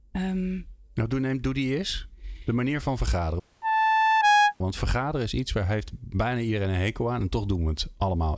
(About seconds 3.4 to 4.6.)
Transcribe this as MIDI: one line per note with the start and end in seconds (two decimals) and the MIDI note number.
3.65 4.20 81
4.23 4.46 80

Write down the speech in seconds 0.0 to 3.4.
Um, nou, doe, neem, doe die eens. De manier van vergaderen.